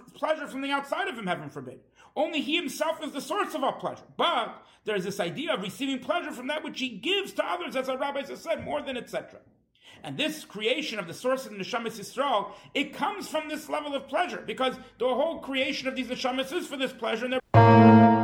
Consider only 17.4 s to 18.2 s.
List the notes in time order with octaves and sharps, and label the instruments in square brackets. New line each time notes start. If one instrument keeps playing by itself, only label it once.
[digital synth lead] A2 [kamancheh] A#3